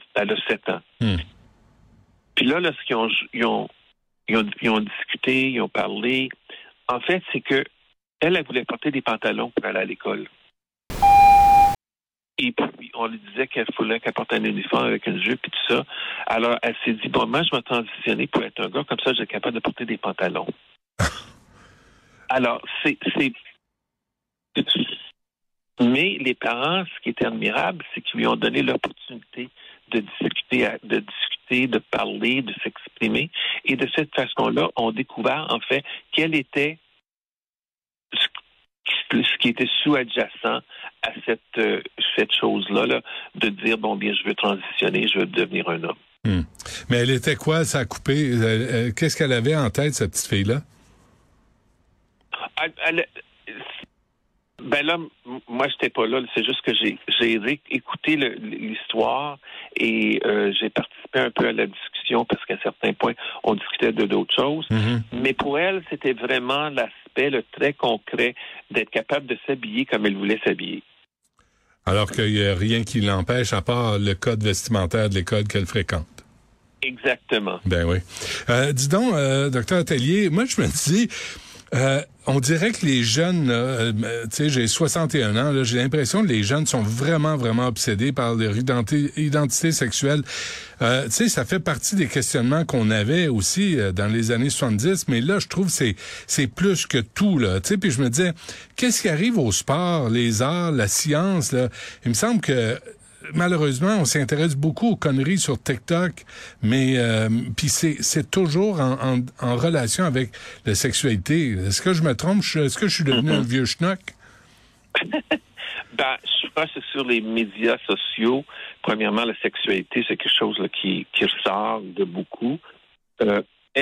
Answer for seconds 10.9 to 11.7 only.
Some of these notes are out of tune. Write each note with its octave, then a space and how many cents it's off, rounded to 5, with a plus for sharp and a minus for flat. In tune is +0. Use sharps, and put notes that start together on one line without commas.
G5 +40